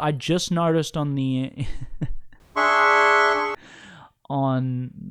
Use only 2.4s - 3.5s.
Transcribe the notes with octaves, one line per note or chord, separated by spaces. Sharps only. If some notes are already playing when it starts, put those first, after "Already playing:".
D4 G#4 E5 C6 C#6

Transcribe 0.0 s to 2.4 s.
I just noticed on the